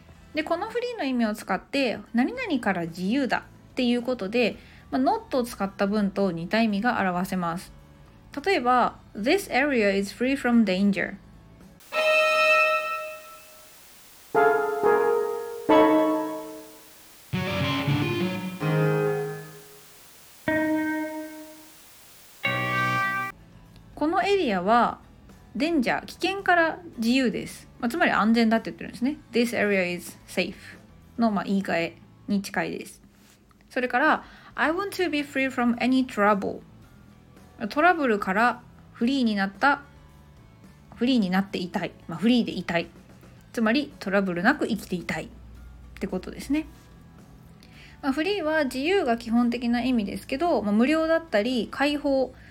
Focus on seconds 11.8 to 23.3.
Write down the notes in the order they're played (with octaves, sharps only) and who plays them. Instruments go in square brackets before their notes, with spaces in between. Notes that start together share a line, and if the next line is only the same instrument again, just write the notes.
[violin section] D#5 E6
[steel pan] G#4 A4 F5
G#4 A#4
D#4 A4 C#5 A5 B5 C#6
[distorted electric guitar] F#3
F#2 D5
C#3 C6
A2 D4
F4
F#3
[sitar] G#2 D#3
[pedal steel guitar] D#4
[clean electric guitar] B1 C#5 [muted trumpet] G4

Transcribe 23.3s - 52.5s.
このエリアはデンジャー危険から自由です、まあ、つまり安全だって言ってるんですね。This area is safe のまあ言い換えに近いです。それから I want to be free from any trouble. トラブルからフリーになったフリーになっていたい、まあ、フリーでいたい。つまりトラブルなく生きていたい。ってことですね、まあ、フリーは自由が基本的な意味ですけど、まあ、無料だったり解放、